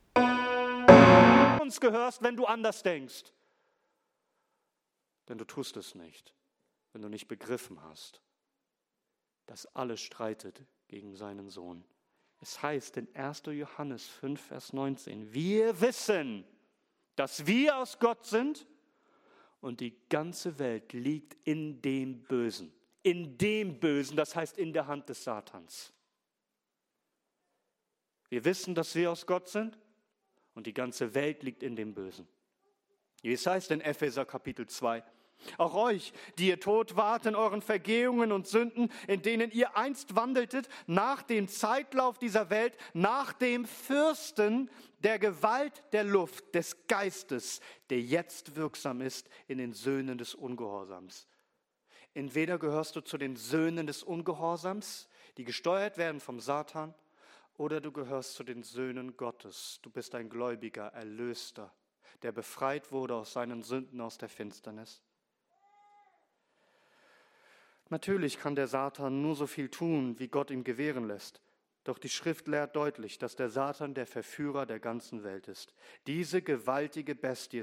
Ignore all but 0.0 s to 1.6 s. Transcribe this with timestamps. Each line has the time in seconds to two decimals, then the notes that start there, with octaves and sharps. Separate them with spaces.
0.16 B3
0.88 F2 A#2 F#3 A3 B3 C#4